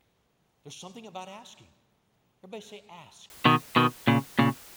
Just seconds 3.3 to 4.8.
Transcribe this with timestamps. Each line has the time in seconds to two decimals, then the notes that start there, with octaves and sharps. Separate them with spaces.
3.45 B2 D#3
3.76 B2 D#3
4.07 A#2 C#3
4.39 A#2 C#3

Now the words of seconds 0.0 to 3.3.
There's something about asking. Everybody say, Ask.